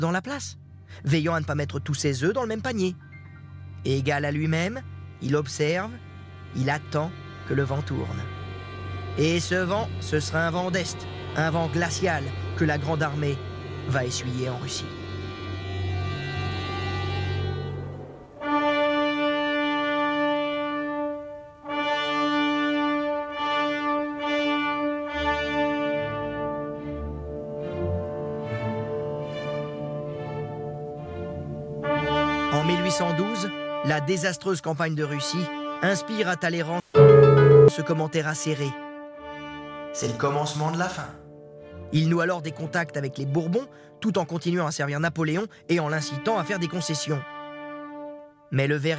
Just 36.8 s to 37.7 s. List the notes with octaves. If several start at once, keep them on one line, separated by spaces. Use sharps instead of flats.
E2 C#3 G#3 A4
G#4
A4
G#4 B4
G#4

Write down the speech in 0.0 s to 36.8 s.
dans la place, veillant à ne pas mettre tous ses œufs dans le même panier. Égal à lui-même, il observe, il attend que le vent tourne. Et ce vent, ce sera un vent d'Est, un vent glacial que la grande armée va essuyer en Russie. Désastreuse campagne de Russie inspire à Talleyrand